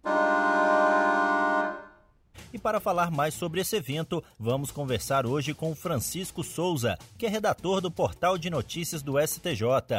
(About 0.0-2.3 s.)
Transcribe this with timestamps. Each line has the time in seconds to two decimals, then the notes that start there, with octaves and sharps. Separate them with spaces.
0.05 G3 G#3 D4 D#4 F4